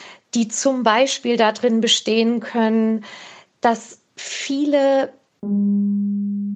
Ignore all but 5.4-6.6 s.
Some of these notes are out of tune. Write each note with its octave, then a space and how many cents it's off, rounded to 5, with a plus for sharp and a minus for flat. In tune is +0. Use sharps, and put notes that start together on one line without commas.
G#3 -45